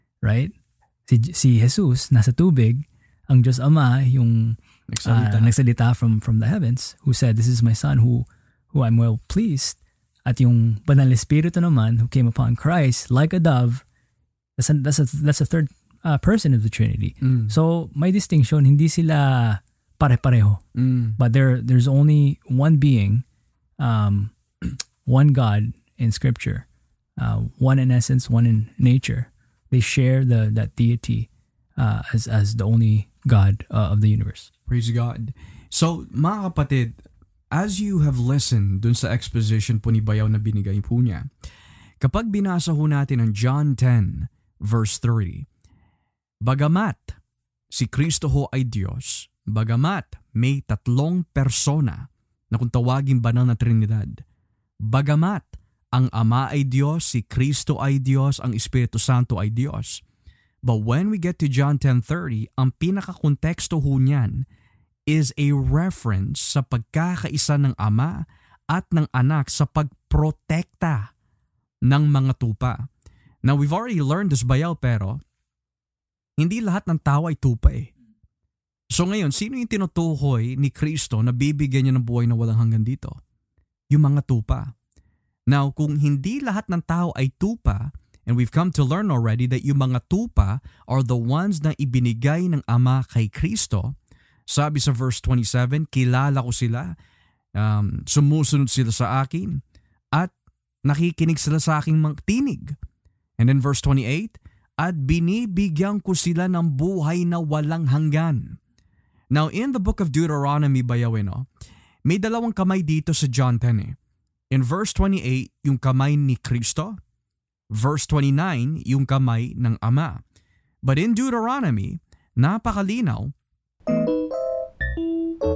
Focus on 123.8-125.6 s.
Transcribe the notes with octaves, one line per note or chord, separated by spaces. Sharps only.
E3 A3 B3 D#5
D#4 B4
C5 D#5 E5
B1 A6 A#6
E4
E2 D#4 A4 C#5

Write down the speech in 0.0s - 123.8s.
Right? Si, si Jesus, nasa tubig, ang Diyos Ama, yung Nagsalita. uh, nagsalita from from the heavens who said this is my son who who I'm well pleased at yung banal espiritu naman who came upon Christ like a dove that's a, that's a, that's a third uh, person of the Trinity Mm. so may distinction hindi sila pare-pareho Mm. but there there's only one being um one God in scripture uh, one in essence one in nature they share the that deity uh, as as the only God uh, of the universe Praise God. So, mga kapatid, as you have listened dun sa exposition po ni Bayaw na binigay po niya, kapag binasa ho natin ang John 10 verse 3, Bagamat si Kristo ho ay Diyos, bagamat may tatlong persona na kung tawagin banal na Trinidad, bagamat ang Ama ay Diyos, si Kristo ay Diyos, ang Espiritu Santo ay Diyos. But when we get to John 10.30, ang pinakakonteksto ho niyan is a reference sa pagkakaisa ng Ama at ng Anak sa pagprotekta ng mga tupa. Now, we've already learned this bayaw pero hindi lahat ng tao ay tupa eh. So ngayon, sino yung tinutukoy ni Kristo na bibigyan niya ng buhay na walang hanggan dito? Yung mga tupa. Now, kung hindi lahat ng tao ay tupa, and we've come to learn already that yung mga tupa are the ones na ibinigay ng Ama kay Kristo, sabi sa verse 27, kilala ko sila, um, sumusunod sila sa akin, at nakikinig sila sa aking tinig. And then verse 28, at binibigyan ko sila ng buhay na walang hanggan. Now in the book of Deuteronomy, bayawin, no, may dalawang kamay dito sa John 10 eh. In verse 28, yung kamay ni Kristo. Verse 29, yung kamay ng Ama. But in Deuteronomy, napakalinaw